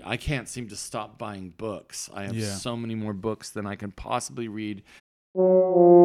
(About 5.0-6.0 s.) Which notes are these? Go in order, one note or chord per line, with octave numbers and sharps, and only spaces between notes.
F#3
F3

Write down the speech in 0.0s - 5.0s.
I can't seem to stop buying books. I have Yeah. so many more books than I can possibly read